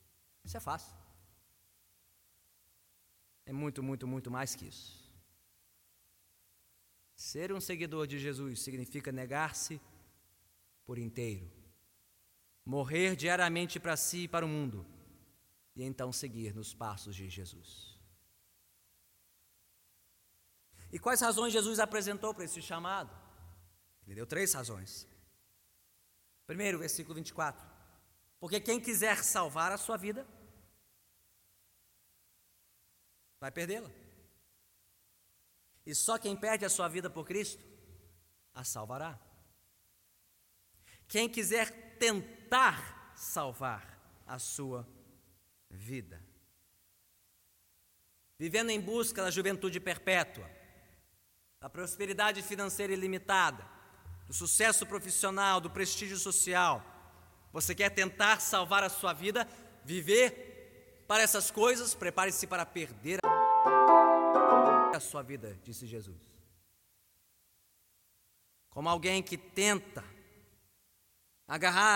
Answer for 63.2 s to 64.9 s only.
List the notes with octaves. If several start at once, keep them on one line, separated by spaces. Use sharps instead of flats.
A4 C5 A5
C4 G4 A5
E4 G4 E5 G#5
C4 D4 F#4 D#5
A3 B3 D#5
A4 C#5 A#5 D#6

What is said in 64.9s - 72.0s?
a sua vida, disse Jesus. Como alguém que tenta agarrar